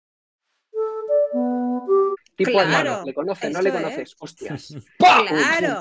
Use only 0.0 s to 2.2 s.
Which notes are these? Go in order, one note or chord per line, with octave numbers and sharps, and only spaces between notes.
A4
D5
B3
G4